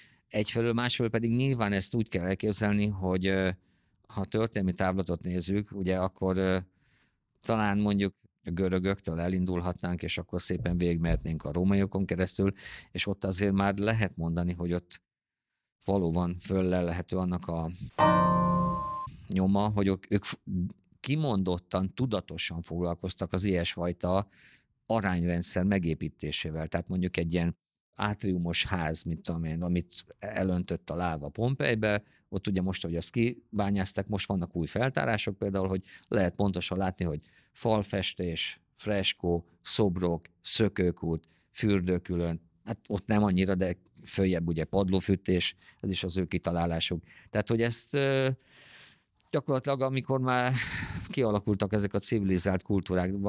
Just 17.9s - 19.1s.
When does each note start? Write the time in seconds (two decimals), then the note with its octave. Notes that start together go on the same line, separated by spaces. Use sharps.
17.99 G1 C2 F3 D4 D#4 C6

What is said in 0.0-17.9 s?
Egyfelől, másfelől pedig nyilván ezt úgy kell elképzelni, hogy ha történelmi táblatot nézzük, ugye akkor talán mondjuk a görögöktől elindulhatnánk, és akkor szépen végigmehetnénk a rómaiokon keresztül, és ott azért már lehet mondani, hogy ott valóban föllelhető annak a